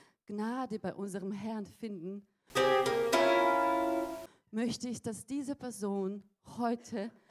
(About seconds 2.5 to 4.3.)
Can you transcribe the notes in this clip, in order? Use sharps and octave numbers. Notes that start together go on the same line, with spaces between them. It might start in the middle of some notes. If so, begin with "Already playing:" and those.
C4 G4 G#4
A#3
C#4 E4 F4 A#4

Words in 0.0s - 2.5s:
Gnade bei unserem Herrn finden,